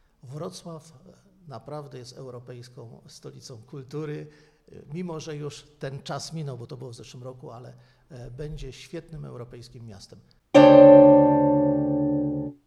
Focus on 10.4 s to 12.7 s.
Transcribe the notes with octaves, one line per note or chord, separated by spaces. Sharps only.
D2 C#3 D4 C5 C#5 G5